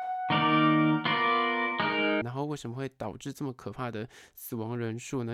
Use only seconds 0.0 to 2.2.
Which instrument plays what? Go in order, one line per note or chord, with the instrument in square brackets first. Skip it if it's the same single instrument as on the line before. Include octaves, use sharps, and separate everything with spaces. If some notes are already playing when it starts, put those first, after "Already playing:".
Already playing: [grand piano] F#5
[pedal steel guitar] D#3 A#3 D#4 A#4 D5
B3 F4 A#4 D5
G#3 D#4 A#4